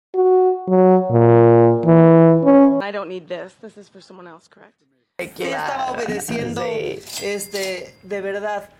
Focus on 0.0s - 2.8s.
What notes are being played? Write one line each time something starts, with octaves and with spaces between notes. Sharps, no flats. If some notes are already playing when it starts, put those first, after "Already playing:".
F#4
F#3
A#2
E3
C#4